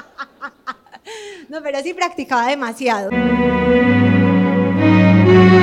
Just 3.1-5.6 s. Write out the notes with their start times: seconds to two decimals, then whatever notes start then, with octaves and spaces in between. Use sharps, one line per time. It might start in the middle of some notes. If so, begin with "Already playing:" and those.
Already playing: D#2 D#3 F#3 B3 B4
3.80 G#2 F#3 C#4
4.77 G#2 F#3 C#4 D#4
5.26 F#3 F#4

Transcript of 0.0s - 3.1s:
No, pero sí practicaba demasiado.